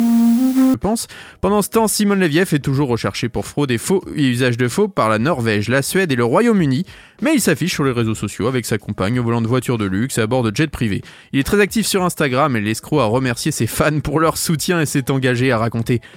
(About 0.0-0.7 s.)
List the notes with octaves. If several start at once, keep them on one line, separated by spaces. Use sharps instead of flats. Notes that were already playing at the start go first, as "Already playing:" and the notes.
Already playing: A#3
C4
C4